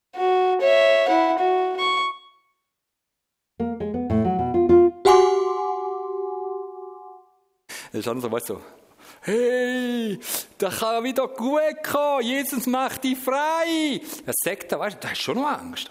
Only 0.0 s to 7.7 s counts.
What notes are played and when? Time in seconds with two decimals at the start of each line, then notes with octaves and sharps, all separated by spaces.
0.16 F#4
0.61 C#5 E5
1.08 E4 F#5
1.39 F#4
1.79 C#6
3.60 A#3
3.80 G#3
3.94 B3
4.10 A2
4.25 F#3
4.39 B2
4.54 F4
4.69 F4
5.05 F#4 G4 F#5 G#5 C6 D6